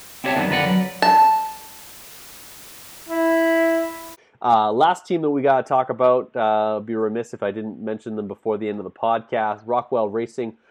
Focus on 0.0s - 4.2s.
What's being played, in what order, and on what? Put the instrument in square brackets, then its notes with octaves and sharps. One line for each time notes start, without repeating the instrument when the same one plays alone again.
[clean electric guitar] C4 E4 G4 C#5 E5 A5
F#2 D#3 G3 B3 D4
F2 D3 A#4 B4 D5 F#5
F#3
[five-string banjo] A5
[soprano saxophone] E4